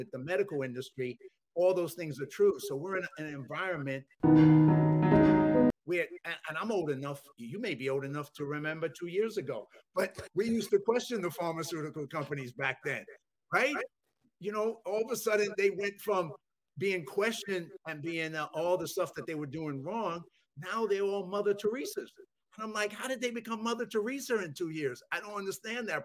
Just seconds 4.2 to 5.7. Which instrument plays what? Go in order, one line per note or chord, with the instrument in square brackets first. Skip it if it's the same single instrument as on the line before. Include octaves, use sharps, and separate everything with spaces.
[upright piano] B2 B3 [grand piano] D#3
[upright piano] F#3 [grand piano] D#4
[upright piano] F#3
[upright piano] G#3 [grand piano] D#4
[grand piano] B3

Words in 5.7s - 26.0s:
where, and I'm old enough, you may be old enough to remember two years ago, but we used to question the pharmaceutical companies back then, right? You know, all of a sudden they went from being questioned and being uh, all the stuff that they were doing wrong. Now they're all Mother Teresa's. And I'm like, how did they become Mother Teresa in two years? I don't understand that